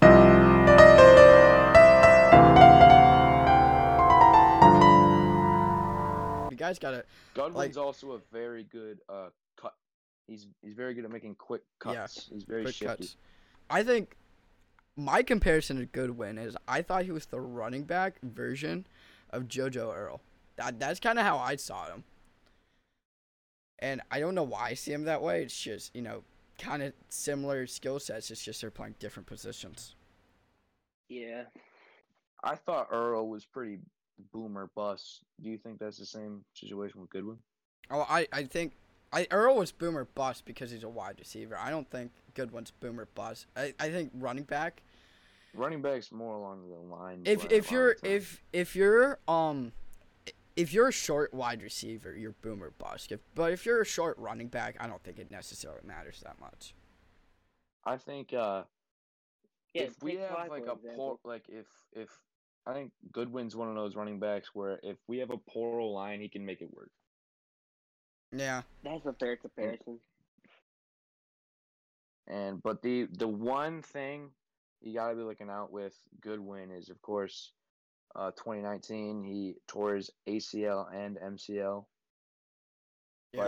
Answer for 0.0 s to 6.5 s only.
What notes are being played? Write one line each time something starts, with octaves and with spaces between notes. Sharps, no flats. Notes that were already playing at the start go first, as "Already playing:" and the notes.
C2 C3 F3 D#5
D5
D#5
C5
D5
E5
E5
D2 C3 E3 F5
F#5
F5
F5
F#5
G5
C6
B5
A#5
A5
G2 D3 F3 A#5
B5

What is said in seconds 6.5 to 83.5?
You guys gotta. Goodwin's Like- also a very good uh cut. He's he's very good at making quick cuts. Yeah, cuts. he's very quick shifty. cuts. I think my comparison to Goodwin is I thought he was the running back version of JoJo Earle. That that's kind of how I saw him. And I don't know why I see him that way. It's just you know kind of similar skill sets. It's just they're playing different positions. Yeah. I thought Earle was pretty boomer bust. Do you think that's the same situation with Goodwin? Oh, I I think I Earle was boomer bust because he's a wide receiver. I don't think Goodwin's boomer bust. I, I think running back. Running back's more along the line. If if you're if if you're um if you're a short wide receiver, you're boomer bust. If, but if you're a short running back, I don't think it necessarily matters that much. I think uh Yeah. if we have like a example. poor like if if I think Goodwin's one of those running backs where if we have a poor line, he can make it work. Yeah, That's a fair comparison. And but the the one thing you got to be looking out with Goodwin is of course, uh, 2019 he tore his ACL and MCL. Yeah.